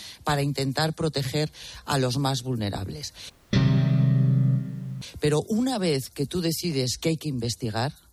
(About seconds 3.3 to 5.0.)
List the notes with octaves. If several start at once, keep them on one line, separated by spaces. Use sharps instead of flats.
C3 D#3 F#3 G3